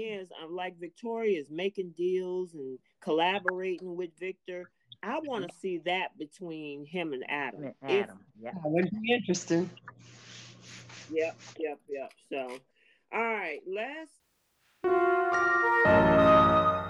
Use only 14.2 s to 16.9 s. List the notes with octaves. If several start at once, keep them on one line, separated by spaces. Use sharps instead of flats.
F4 F#4
D6 F6 A#6
A#4
A1 F#2 D#5 A5
D#6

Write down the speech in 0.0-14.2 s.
is, I'm like Victoria is making deals and collaborating with Victor. I want to see that between him and Adam. If- Adam. Yeah. That would be interesting. Yep, yep, yep. So, all right, let's